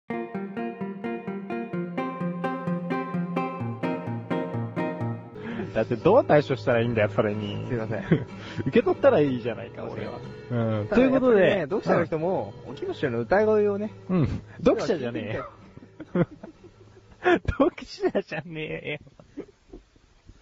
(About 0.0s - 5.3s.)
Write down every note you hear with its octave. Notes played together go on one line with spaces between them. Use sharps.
A#3 F4
G3
A#3 F4
G3
A#3 F4
G3
A#3 F4
F3
C4 G4 C5
F3
C4 G4 C5
F3
C4 G4 C5
F3
C4 G4 C5
A#2
F3 C4 D#4 A#4
A#2
F3 C4 D#4 A#4
A#2
F3 C4 D#4 A#4
A#2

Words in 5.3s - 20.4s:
だってどう対処したらいいんだよ、それに。すいません。受け取ったらいいじゃないか、俺は。うん。ということで、ね、読者の人も、おきもしの歌声をね。うん。読者じゃねえよ。読者じゃねえよ。